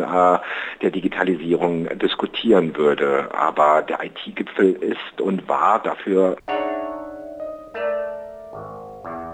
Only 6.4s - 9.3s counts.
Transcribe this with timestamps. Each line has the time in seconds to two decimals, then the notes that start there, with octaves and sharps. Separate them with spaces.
6.48 D4 D#4 G#4 C#5 E5 F#5
7.40 D#5
7.74 A3 A#4 D5
8.53 G#1
9.04 E2